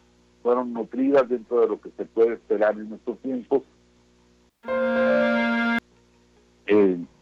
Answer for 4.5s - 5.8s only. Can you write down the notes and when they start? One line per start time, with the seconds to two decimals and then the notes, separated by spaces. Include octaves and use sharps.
4.68 A#3 C5
4.96 C5
5.07 D5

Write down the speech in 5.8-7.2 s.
Eh,